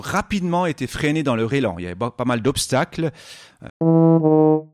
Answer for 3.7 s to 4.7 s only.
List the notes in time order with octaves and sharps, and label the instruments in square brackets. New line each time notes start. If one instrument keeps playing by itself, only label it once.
[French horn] E3
D#3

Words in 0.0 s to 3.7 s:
rapidement été freinés dans leur élan. Il y avait pas mal d'obstacles, euh,